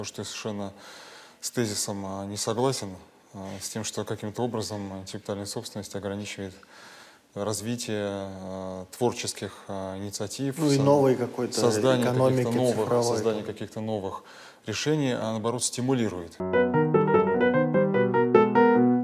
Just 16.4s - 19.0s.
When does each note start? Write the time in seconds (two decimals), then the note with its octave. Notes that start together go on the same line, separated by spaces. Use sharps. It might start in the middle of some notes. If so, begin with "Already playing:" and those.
Already playing: F#2
16.53 B3 B4
16.74 D#3 A#4
16.94 G3 A4
17.07 A#4
17.14 F#2 A4
17.27 A#4
17.34 B3
17.41 B4
17.54 D#3 C5
17.74 G3 C5
17.94 B2 B4
18.14 B2 A#4
18.34 G#3 A4
18.55 B3 A#4
18.75 B2